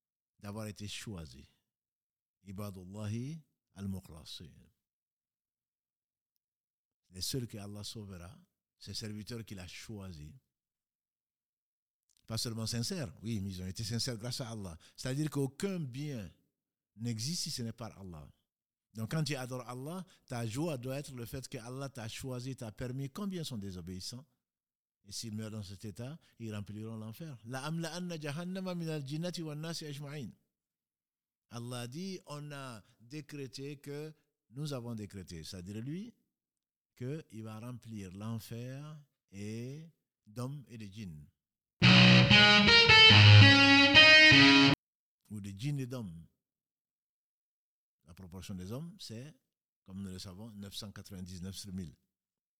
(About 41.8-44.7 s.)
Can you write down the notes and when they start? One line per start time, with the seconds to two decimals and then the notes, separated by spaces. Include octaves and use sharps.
41.83 B1
42.31 G#3
42.68 A#4
42.90 A4
43.10 G#2
43.41 C#4
43.95 D#4
44.32 C#3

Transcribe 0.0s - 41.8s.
d'avoir été choisis. Ibadullahi al-Mukhlasin. Les seuls que Allah sauvera, ces serviteurs qu'il a choisis. Pas seulement sincères, oui, mais ils ont été sincères grâce à Allah. C'est-à-dire qu'aucun bien n'existe si ce n'est par Allah. Donc quand tu adores Allah, ta joie doit être le fait que Allah t'a choisi, t'a permis. Combien sont désobéissants? Et s'ils meurent dans cet état, ils rempliront l'enfer. Allah dit, on a décrété que, nous avons décrété, c'est-à-dire lui, qu'il va remplir l'enfer et d'hommes et de djinns,